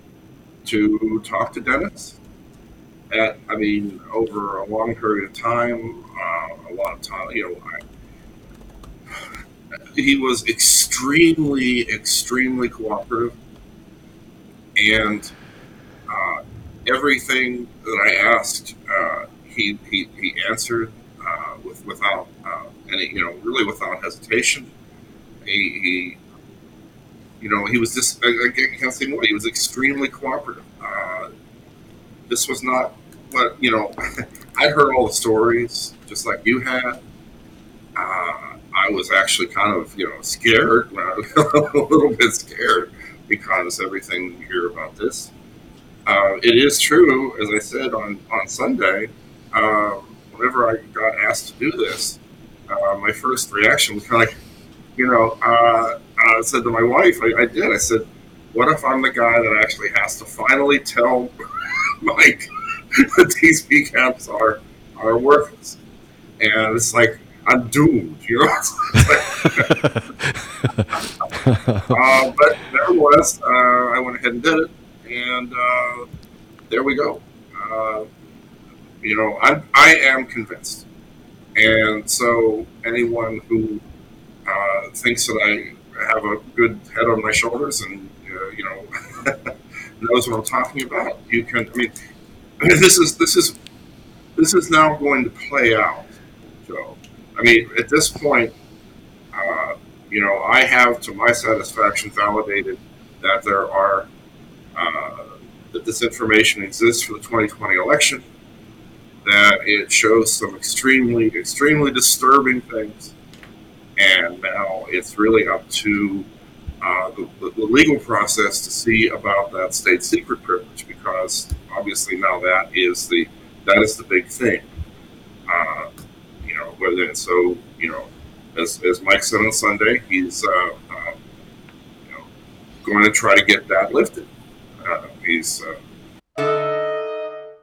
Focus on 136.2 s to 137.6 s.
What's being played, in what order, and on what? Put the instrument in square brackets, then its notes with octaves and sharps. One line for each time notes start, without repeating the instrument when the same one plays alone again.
[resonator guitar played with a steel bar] D3 A4 E5 [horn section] D#4 D#5